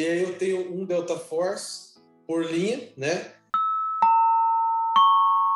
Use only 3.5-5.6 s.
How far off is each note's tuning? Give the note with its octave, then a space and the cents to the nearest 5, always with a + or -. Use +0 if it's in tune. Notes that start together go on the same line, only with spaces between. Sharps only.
E6 -25
A#5 -40
C#6 -10